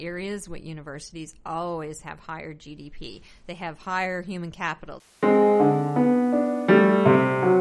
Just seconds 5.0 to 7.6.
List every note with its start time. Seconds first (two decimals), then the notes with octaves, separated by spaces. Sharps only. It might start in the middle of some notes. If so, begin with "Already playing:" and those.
5.23 G#3 C4
5.60 D3
5.96 B3
6.32 D4
6.68 G3 A3
7.06 C3
7.42 F#3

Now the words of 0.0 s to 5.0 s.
areas with universities always have higher GDP. They have higher human capital.